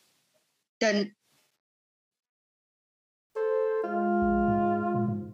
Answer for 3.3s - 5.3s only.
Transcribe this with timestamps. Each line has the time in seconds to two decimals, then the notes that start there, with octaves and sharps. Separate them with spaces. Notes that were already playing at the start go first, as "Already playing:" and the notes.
3.36 A4 C5
3.84 G#3 F4
4.22 A#1
4.48 G#2
4.94 A#2
5.08 G#2